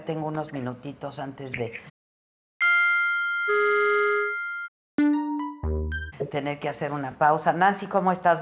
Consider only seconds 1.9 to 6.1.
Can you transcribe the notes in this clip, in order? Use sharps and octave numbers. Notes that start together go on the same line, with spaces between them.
F6 C7
G#4
D4
A#5
B5
D#2
G6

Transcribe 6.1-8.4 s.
tener que hacer una pausa. Nancy, ¿cómo estás?